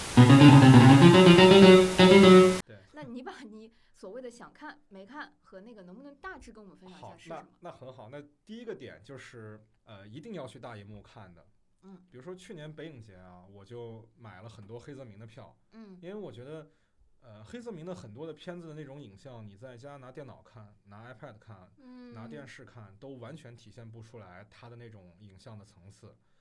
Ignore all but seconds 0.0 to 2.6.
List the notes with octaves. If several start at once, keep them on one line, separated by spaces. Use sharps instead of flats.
B2
C#3
D3
C3
C#3
C3
B2
C3
C#3
F3
F#3
F3
F#3
G3
F#3
F#3
G3
F#3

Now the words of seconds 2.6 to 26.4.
对。那你把你所谓的想看没看和那个能不能大致跟我们分享一下，是什那么？那很好。那第一个点就是呃，一定要去大荧幕看的。嗯，比如说去年北影节啊，我就买了很多黑泽明的票，嗯因为我觉得。呃，黑泽明的很多的片子的那种影像，你在家拿电脑看、拿 iPad 看、嗯，拿电视看，都完全体现不出来它的那种影像的层次。